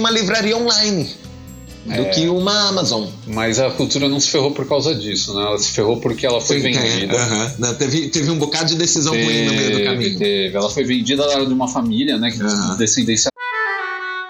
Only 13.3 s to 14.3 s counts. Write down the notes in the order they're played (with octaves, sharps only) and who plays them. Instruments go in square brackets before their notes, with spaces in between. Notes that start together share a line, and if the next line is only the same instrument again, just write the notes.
[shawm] B4
A4
G4
F#4
F#4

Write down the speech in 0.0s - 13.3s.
uma livraria online do é, que uma Amazon. Mas a cultura não se ferrou por causa disso, né? Ela se ferrou porque ela foi Sim, vendida. É, uh -huh. não, teve, teve um bocado de decisão teve, ruim no meio do caminho. Teve. Ela foi vendida de uma família, né? Que uh -huh. de descendência